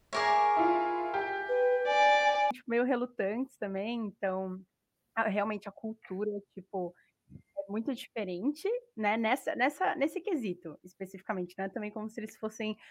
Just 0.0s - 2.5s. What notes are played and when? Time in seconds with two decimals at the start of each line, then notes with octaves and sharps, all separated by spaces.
0.13 G#4 A#4 C#5 E5 D6
0.57 E4 F4
1.14 G4
1.48 B4
1.87 D5 G#5